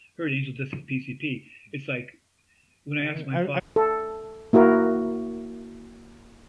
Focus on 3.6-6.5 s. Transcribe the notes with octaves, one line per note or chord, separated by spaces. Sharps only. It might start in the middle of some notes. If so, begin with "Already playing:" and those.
A4
A#3 E4 F#4 A#4